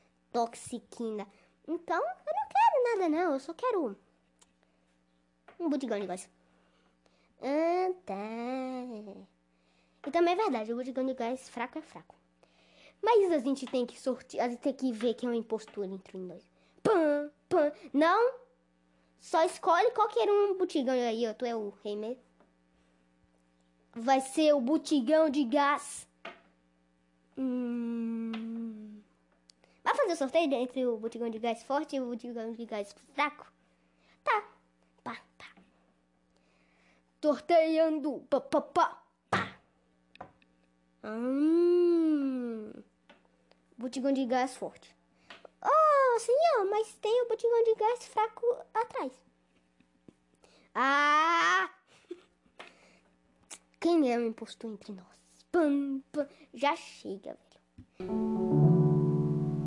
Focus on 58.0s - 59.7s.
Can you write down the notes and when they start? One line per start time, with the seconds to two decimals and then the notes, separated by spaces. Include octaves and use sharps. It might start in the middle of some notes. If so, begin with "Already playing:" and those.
Already playing: F#3
58.08 A3
58.36 F#3
58.51 D3
58.63 E3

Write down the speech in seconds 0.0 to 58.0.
toxiquina. Então, eu não quero nada não, eu só quero um budigão de gás. Ah, tá. E também é verdade, o budigão de gás fraco é fraco. Mas a gente tem que sortear, a gente tem que ver quem é o impostor entre nós. Pam, Não, só escolhe qualquer um butigão aí, ó. Tu é o rei mesmo. Vai ser o butigão de gás. Hum... Vai fazer o sorteio entre o butigão de gás forte e o butigão de gás fraco? Tá. Pá, pá. Sorteando. Pá, pá, pá. pá. Hum... Butigão de gás forte. Oh, senhor, mas tem o butigão de gás fraco atrás. Ah! Quem é o impostor entre nós? Pam, pam. Já chega, velho.